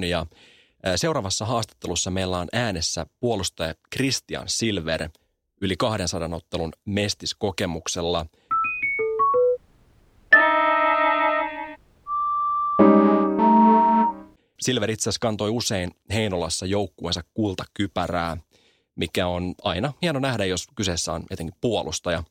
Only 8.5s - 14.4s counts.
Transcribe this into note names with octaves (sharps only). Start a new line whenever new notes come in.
E6
D#7
C#7
A4
C#6
B4
D4 D#4 D#5 E5 A6
D6
G3 G#3 C#4 D#4
A3 A#5